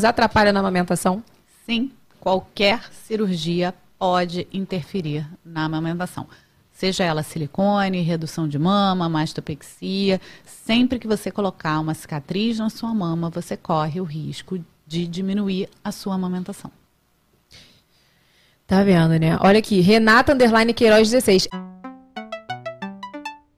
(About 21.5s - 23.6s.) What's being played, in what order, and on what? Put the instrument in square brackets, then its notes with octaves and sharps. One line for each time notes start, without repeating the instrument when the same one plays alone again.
[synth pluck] F#3 B5
C4
A3 F#5
E5
B2 F#5
E5
G3 A5
B5
D4
A5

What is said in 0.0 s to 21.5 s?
Atrapalha na amamentação? Sim, qualquer cirurgia pode interferir na amamentação. Seja ela silicone, redução de mama, mastopexia. Sempre que você colocar uma cicatriz na sua mama, você corre o risco de diminuir a sua amamentação. Tá vendo, né? Olha aqui, Renata Underline Queiroz 16.